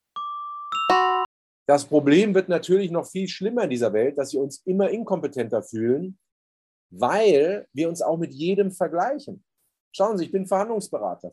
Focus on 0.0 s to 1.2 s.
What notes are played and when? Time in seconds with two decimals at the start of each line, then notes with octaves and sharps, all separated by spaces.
0.16 D6
0.72 E6 F7
0.90 F#4 B5 C6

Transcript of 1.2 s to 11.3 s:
das Problem wird natürlich noch viel schlimmer in dieser Welt, dass wir uns immer inkompetenter fühlen weil wir uns auch mit jedem vergleichen. Schauen Sie, ich bin Verhandlungsberater.